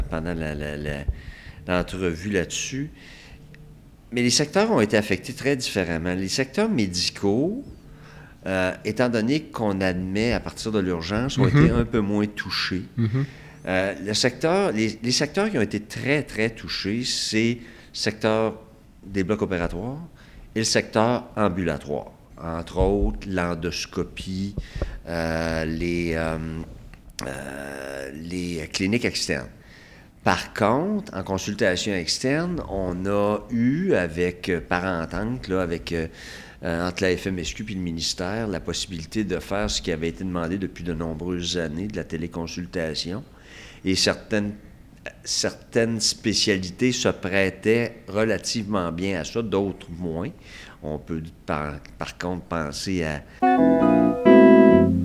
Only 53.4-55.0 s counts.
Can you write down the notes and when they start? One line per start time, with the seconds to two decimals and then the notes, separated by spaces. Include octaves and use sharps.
53.42 C4 F#4 A6
53.58 F1 E3
53.80 A#1 B4 F5 D#6
54.25 B2 G#3 A3 C4 E4
54.69 F#2 F3